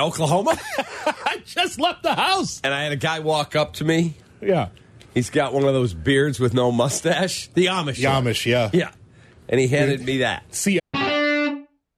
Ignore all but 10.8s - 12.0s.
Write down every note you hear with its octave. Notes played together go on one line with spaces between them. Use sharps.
C#4
G4
D4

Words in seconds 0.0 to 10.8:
Oklahoma? I just left the house. and I had a guy walk up to me. Yeah. He's got one of those beards with no mustache. The Amish. one. Yamish, yeah. Yeah. And he handed me that. C.